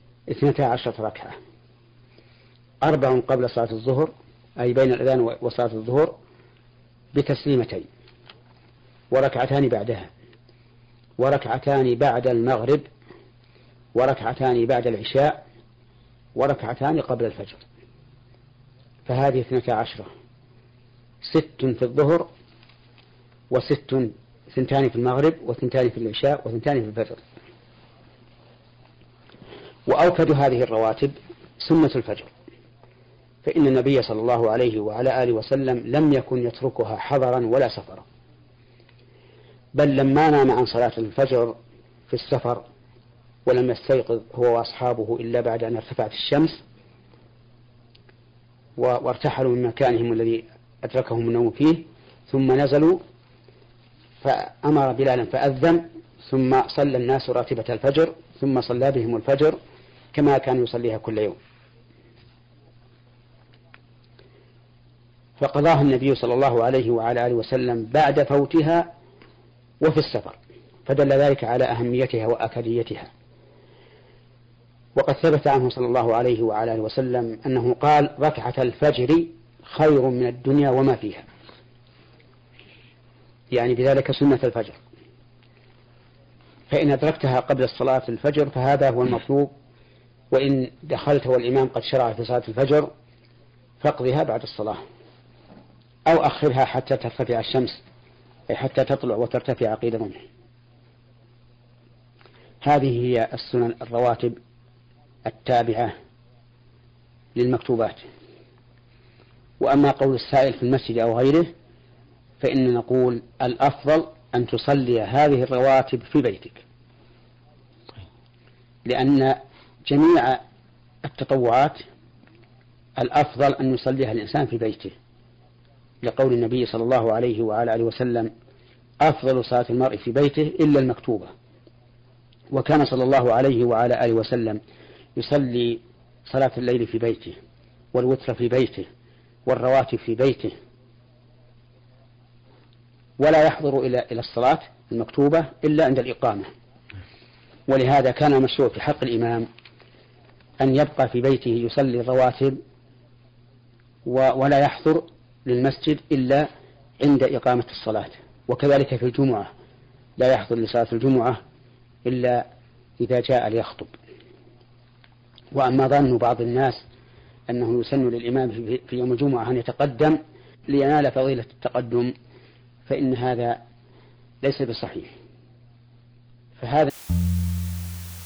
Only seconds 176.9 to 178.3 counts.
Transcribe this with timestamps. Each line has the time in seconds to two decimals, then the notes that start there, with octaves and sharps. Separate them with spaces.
177.10 F2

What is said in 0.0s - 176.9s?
اثنتا عشرة ركعة. أربع قبل صلاة الظهر أي بين الأذان وصلاة الظهر بتسليمتين. وركعتان بعدها. وركعتان بعد المغرب وركعتان بعد العشاء وركعتان قبل الفجر. فهذه اثنتا عشرة. ست في الظهر وست ثنتان في المغرب وثنتان في العشاء وثنتان في الفجر. وأوكد هذه الرواتب سنة الفجر. فإن النبي صلى الله عليه وعلى آله وسلم لم يكن يتركها حضرا ولا سفرا. بل لما نام عن صلاة الفجر في السفر ولم يستيقظ هو وأصحابه إلا بعد أن ارتفعت الشمس وارتحلوا من مكانهم الذي أدركهم النوم فيه ثم نزلوا فأمر بلالا فأذن ثم صلى الناس راتبة الفجر ثم صلى بهم الفجر كما كان يصليها كل يوم. فقضاها النبي صلى الله عليه وعلى آله وسلم بعد فوتها وفي السفر فدل ذلك على أهميتها وأكديتها. وقد ثبت عنه صلى الله عليه وعلى آله وسلم أنه قال ركعة الفجر خير من الدنيا وما فيها. يعني بذلك سنة الفجر. فإن أدركتها قبل الصلاة الفجر فهذا هو المطلوب وإن دخلت والإمام قد شرع في صلاة الفجر فاقضها بعد الصلاة. أو أخرها حتى ترتفع الشمس أي حتى تطلع وترتفع قيد رمح هذه هي السنن الرواتب التابعة للمكتوبات. وأما قول السائل في المسجد أو غيره فإن نقول الأفضل أن تصلي هذه الرواتب في بيتك. لأن جميع التطوعات الأفضل أن يصليها الإنسان في بيته. لقول النبي صلى الله عليه وعلى آله وسلم أفضل صلاة المرء في بيته إلا المكتوبة. وكان صلى الله عليه وعلى آله وسلم يصلي صلاة الليل في بيته والوتر في بيته والرواتب في بيته ولا يحضر إلى إلى الصلاة المكتوبة إلا عند الإقامة. ولهذا كان مشروع في حق الإمام أن يبقى في بيته يصلي الرواتب ولا يحضر للمسجد إلا عند إقامة الصلاة. وكذلك في الجمعة. لا يحضر لصلاة الجمعة إلا إذا جاء ليخطب. وأما ظن بعض الناس أنه يسن للإمام في يوم الجمعة أن يتقدم لينال فضيلة التقدم فإن هذا ليس بصحيح. فهذا